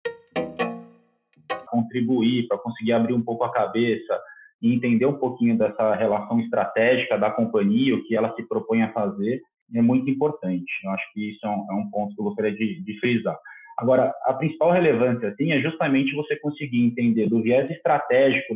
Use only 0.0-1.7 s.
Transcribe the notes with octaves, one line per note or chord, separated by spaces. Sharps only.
A#4
E2 G3 C4 D#4
A#2 F3 F#4 D5 E5 G#5
G4 C5 C#5 D#5 F#5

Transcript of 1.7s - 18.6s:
contribuir, para conseguir abrir um pouco a cabeça e entender um pouquinho dessa relação estratégica da companhia, o que ela se propõe a fazer, é muito importante. Eu acho que isso é um, é um ponto que eu gostaria de, de frisar. Agora, a principal relevância assim, é justamente você conseguir entender do viés estratégico